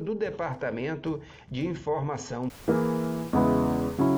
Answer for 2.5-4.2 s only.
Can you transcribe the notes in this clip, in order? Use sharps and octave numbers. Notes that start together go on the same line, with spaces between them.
E3 A#3 E4 G#4
E2 C#3 G#3 B3 E4
C#3 F#3 C#4 E4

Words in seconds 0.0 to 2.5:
do Departamento de Informação